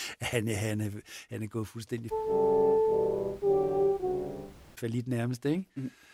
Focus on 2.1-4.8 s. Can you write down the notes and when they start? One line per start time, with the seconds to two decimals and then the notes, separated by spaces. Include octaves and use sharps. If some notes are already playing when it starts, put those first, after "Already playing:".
Already playing: A4
2.27 F#2 C#3 G3
2.85 E2 B2 G3
3.43 E2 D3 F#3 G4
4.00 D2 C#3 G3 F#4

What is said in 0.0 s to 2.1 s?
han, han, er, han er gået fuldstændig